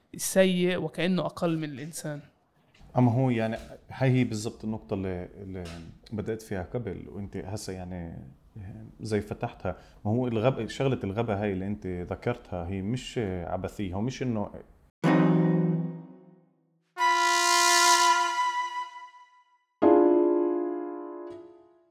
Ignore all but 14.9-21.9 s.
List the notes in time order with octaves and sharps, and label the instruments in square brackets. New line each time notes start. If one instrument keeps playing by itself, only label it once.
[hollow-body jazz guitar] E3 F#3 C4 D#4
[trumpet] F4 [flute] B5
[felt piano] D4 E4 F4 G#4